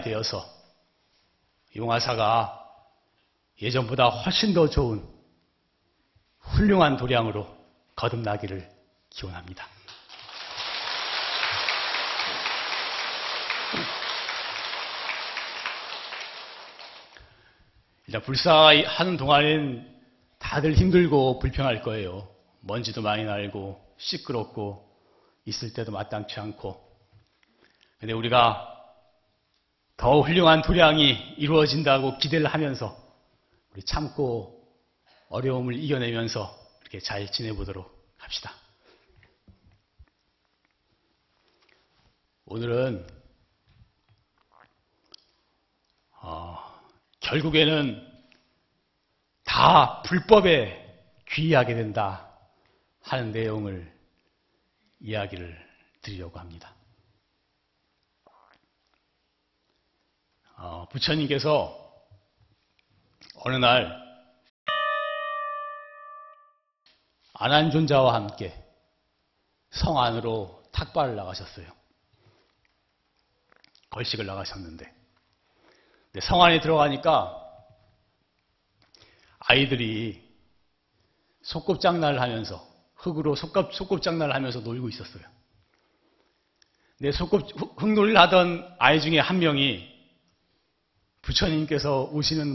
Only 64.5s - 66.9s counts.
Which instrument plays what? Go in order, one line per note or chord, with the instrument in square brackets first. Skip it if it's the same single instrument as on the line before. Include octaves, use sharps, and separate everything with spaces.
[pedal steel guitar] D5 D#5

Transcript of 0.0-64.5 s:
되어서 용화사가 예전보다 훨씬 더 좋은 훌륭한 도량으로 거듭나기를 기원합니다. 일단 불사하는 동안엔 다들 힘들고 불평할 거예요. 먼지도 많이 날고 시끄럽고 있을 때도 마땅치 않고. 근데 우리가 더 훌륭한 도량이 이루어진다고 기대를 하면서 우리 참고 어려움을 이겨내면서 이렇게 잘 지내보도록 합시다. 오늘은 어, 결국에는 다 불법에 귀의하게 된다 하는 내용을 이야기를 드리려고 합니다. 어, 부처님께서 어느 날